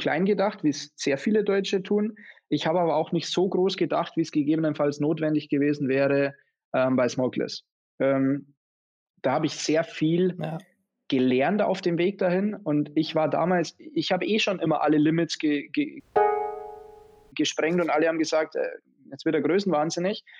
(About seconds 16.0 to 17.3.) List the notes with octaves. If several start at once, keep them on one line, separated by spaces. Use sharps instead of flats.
G#4 A4 D#5 F#5 G#5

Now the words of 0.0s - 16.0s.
klein gedacht, wie es sehr viele Deutsche tun. Ich habe aber auch nicht so groß gedacht, wie es gegebenenfalls notwendig gewesen wäre ähm, bei Smokeless. Ähm, da habe ich sehr viel ja gelernt auf dem Weg dahin. Und ich war damals, ich habe eh schon immer alle Limits ge, ge,